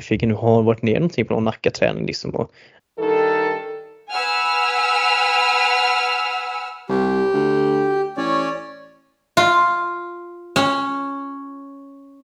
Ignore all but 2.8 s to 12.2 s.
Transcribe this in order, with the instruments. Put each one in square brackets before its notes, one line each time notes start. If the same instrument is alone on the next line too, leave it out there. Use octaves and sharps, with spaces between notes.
[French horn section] G2 D#3 A4
[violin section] B4 F#5 G#5 E6 F6
[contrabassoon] C2 [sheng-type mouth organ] G4
[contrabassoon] D2
[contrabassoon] A1 [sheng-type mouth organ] C#4 C#5 D5
[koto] F4
C#4